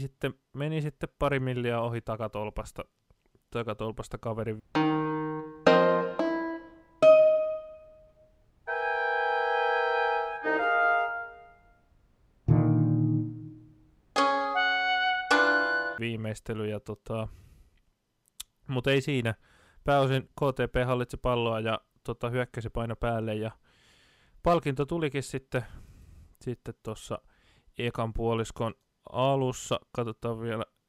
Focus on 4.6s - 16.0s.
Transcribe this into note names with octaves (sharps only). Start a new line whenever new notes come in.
D#3
F3 C4 A#4 C5 D#5
E4
D#5
A#4 B4 E5 G5 G#5
C2 D#4
G#4 A#4 D#5 F5
A#2 D3 D#3
C#4 G#4
F#5
E3 D4 F4 F#6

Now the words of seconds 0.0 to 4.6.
sitten, meni sitten pari milliä ohi takatolpasta, takatolpasta kaverin